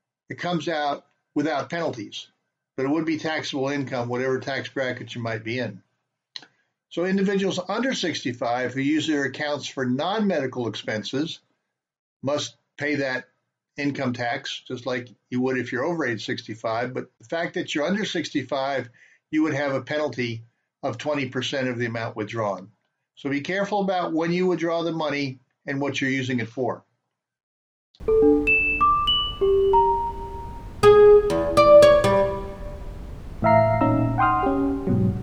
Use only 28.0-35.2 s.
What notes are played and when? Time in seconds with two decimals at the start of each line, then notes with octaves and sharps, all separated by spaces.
28.08 A4
28.22 D4
28.47 E7
28.81 D6
29.07 F#7
29.41 G4
29.73 A#5
30.83 G#4
31.30 E2
31.57 D5
31.82 C#5
32.04 G3
33.42 A2 E3 E5 F5 A#5 C7
33.81 A#2 C#4 D#4 A#5 E6
34.18 F#5 G5 C6 D#6 F6
34.43 C#4 G4
34.87 G#2 B2 F#3